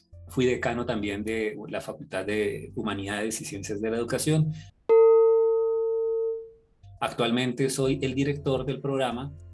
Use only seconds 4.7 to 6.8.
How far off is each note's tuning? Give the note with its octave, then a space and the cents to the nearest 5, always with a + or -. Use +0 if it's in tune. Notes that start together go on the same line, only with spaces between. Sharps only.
A4 +45